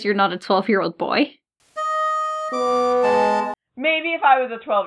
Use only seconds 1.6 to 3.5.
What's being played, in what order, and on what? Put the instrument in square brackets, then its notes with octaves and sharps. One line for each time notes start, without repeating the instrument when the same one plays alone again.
[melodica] D#5
[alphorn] B3 [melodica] D6
[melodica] G#3 A5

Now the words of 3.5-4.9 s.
Maybe if I was a 12